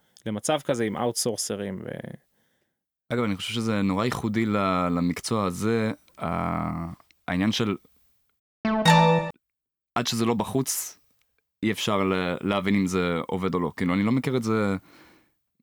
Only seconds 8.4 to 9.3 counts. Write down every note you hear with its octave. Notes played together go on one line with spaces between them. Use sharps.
A3
E3 D5 A5 A#5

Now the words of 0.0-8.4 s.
למצב כזה עם אאוטסורסרים ו... אגב אני חושב שזה נורא ייחודי למקצוע הזה העניין של